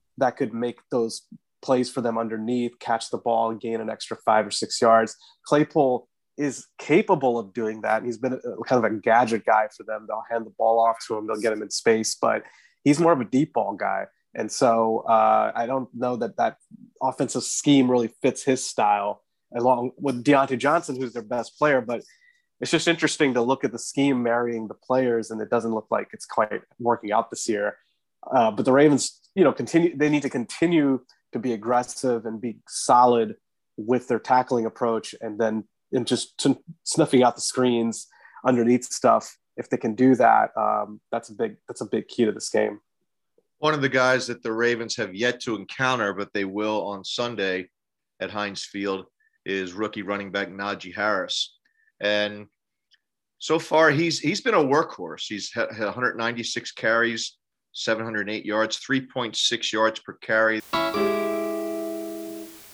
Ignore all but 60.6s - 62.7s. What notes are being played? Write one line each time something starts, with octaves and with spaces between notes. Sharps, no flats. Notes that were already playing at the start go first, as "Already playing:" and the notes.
C#4 E4 C#5
G#3 E4 G4 D6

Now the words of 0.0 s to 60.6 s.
that could make those plays for them underneath, catch the ball, gain an extra five or six yards. Claypool is capable of doing that. And He's been a, kind of a gadget guy for them. They'll hand the ball off to him, they'll get him in space, but he's more of a deep ball guy. And so uh, I don't know that that offensive scheme really fits his style, along with Diontae Johnson, who's their best player. But it's just interesting to look at the scheme marrying the players, and it doesn't look like it's quite working out this year. Uh, but the Ravens, you know, continue. They need to continue to be aggressive and be solid with their tackling approach, and then and just sniffing out the screens underneath stuff. If they can do that, um, that's a big that's a big key to this game. One of the guys that the Ravens have yet to encounter, but they will on Sunday at Heinz Field, is rookie running back Najee Harris, and so far he's he's been a workhorse. He's had 196 carries, 708 yards, 3.6 yards per carry.